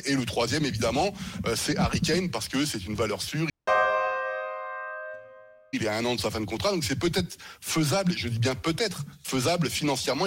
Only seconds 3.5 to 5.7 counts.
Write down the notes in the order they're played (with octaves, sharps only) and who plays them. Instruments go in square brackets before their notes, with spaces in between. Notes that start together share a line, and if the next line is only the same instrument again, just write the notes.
[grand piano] C5 D#5 F#5 D6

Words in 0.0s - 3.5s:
Et le troisième, évidemment, euh, c'est Harry Kane parce que c'est une valeur sûre.